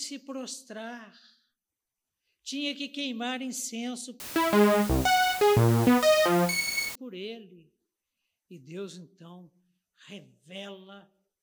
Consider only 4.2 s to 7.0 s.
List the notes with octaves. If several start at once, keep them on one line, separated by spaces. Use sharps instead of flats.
E4
G#3
C2
F#5
G#4
A#2
B3
D#5
F3
C#7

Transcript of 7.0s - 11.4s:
por ele. E Deus então revela